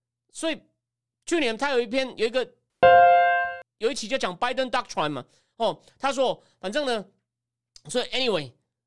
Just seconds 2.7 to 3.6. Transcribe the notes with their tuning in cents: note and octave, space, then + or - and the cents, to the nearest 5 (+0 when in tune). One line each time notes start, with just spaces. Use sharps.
C5 +0 F5 +0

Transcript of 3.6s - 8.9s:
有一期就讲 Biden Doctrine 嘛，哦，他说反正呢，所以 Anyway，